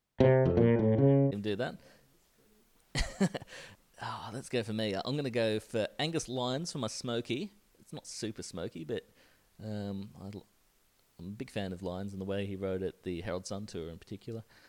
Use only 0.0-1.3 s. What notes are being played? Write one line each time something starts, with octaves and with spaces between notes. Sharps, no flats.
C3
F2
A#2
A2
C#3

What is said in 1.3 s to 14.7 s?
him do that. Oh, let's go for me. I'm going to go for Angus Lyons for my Smoky. It's not super smoky, but um, I, am a big fan of Lyons and the way he rode at the Herald Sun Tour in particular.